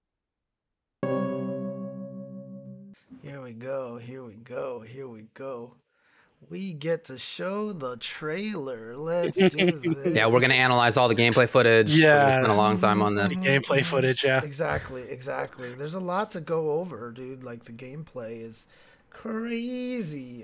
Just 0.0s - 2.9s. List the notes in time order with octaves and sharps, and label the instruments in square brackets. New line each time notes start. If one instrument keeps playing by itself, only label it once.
[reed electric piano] C3 G3 C#5